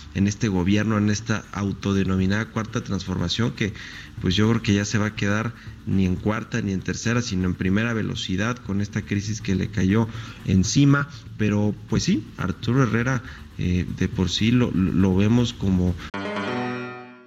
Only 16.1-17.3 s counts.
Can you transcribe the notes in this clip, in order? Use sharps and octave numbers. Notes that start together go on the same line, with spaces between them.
G2
G#3
G2
B2